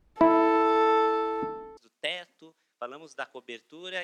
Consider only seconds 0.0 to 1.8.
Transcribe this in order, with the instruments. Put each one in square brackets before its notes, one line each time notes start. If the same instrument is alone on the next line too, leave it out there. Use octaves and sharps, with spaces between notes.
[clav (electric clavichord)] E4 [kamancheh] A4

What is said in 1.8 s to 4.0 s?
do teto, falamos da cobertura